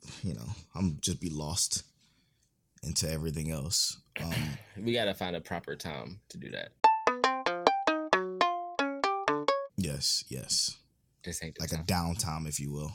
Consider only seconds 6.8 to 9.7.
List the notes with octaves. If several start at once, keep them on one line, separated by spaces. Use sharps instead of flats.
A5
B3
C4
F3
G5
D#4
F#3
F4
C#4
G4
D3
C#5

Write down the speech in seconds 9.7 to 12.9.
yes, yes, This ain't like a downtime, if you will.